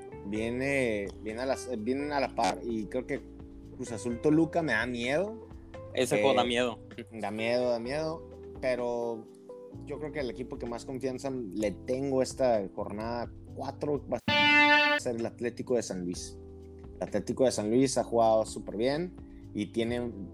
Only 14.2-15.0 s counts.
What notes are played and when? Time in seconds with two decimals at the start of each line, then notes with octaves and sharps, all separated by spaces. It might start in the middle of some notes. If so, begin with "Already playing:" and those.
14.29 D4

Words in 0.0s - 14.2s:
bien, eh, bien, a, las, bien a la par. Y creo que Cruz Azul Toluca me da miedo. Ese juego da miedo. Da miedo, da miedo. Pero yo creo que el equipo que más confianza le tengo esta jornada 4 va a